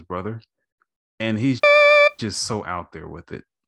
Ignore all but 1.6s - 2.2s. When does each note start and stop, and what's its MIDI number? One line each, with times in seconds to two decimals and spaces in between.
1.63 2.07 74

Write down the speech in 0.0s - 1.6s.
brother, and he's